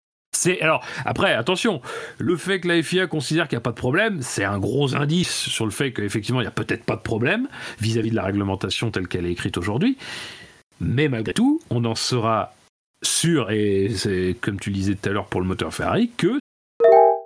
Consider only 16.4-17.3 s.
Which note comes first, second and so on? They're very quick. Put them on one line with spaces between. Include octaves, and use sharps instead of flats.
A#4 E5 G4 G5 G#5